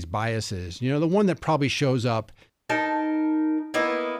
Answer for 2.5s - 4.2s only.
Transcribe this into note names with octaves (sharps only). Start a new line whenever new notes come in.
D#4 A#4 A5
A#3 B3 E4 D#5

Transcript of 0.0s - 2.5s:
biases, you know, the one that probably shows up,